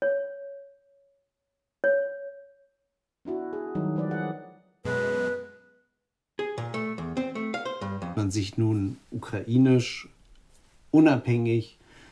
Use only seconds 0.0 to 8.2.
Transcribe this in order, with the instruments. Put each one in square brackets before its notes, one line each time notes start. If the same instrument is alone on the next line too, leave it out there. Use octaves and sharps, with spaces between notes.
[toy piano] C#5
C#5
[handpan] B3 D4 E4 F#4
G#4
D#3 F#3 G3 D#4
F3 G#3 B4 D5
G#4 F#5
[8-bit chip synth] F#2 B2 G#3 [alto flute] B4
[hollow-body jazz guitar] G#4
A#2
A3
E2
C4
A3
F5
C5
G2
F2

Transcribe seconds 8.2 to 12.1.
man sich nun ukrainisch unabhängig